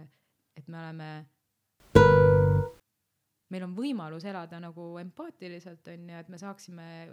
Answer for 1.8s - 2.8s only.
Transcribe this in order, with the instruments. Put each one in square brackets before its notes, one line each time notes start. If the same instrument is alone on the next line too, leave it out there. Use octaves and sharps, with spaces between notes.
[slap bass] G1 A#2 [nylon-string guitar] A#4 B4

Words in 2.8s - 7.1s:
meil on võimalus elada nagu empaatiliselt on ju, et me saaksime